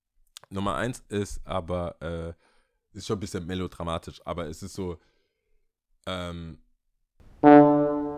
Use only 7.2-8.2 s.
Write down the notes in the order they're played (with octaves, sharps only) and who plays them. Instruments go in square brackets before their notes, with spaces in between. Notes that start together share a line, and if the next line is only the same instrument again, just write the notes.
[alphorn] D3